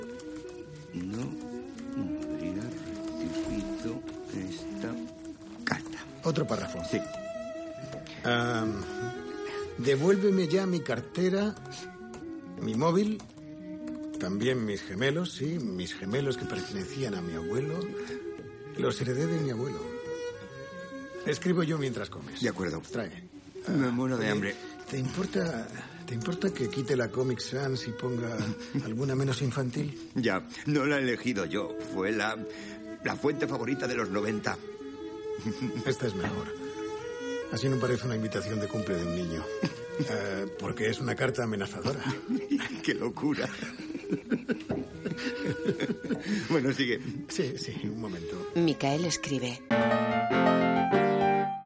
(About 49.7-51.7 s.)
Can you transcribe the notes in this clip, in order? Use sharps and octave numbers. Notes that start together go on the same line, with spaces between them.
A#2 A3 D5
D5
D#5
F5
C3 F3 A3 F5
D#5
F5
G5
D3 G3 A#3
G5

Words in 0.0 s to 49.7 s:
no habría recibido esta carta. Otro párrafo. Sí. Devuélveme ya mi cartera, mi móvil, también mis gemelos, sí, mis gemelos que pertenecían a mi abuelo. Los heredé de mi abuelo. Escribo yo mientras comes. De acuerdo. Trae. Me muero de Oye, hambre. ¿Te importa, ¿Te importa que quite la Comic Sans y ponga alguna menos infantil? Ya, no la he elegido yo. Fue la, la fuente favorita de los 90. Esta es mejor. Así no parece una invitación de cumple de un niño. Eh, porque es una carta amenazadora. ¡Qué locura! bueno, sigue. Sí, sí, un momento. Micael escribe.